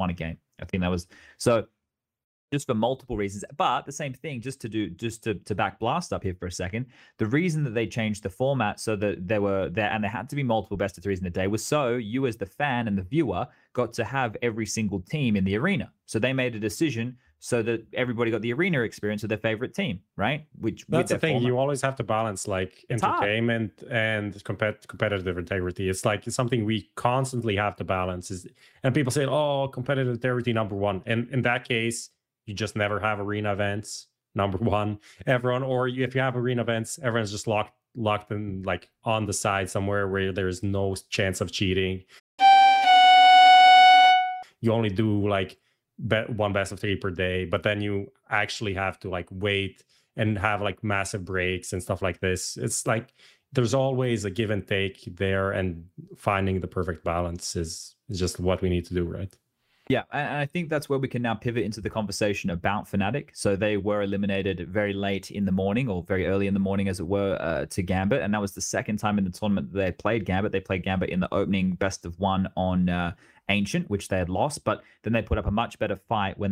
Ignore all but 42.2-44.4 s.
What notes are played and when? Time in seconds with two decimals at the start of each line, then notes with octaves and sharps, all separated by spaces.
42.40 G5
42.86 F#5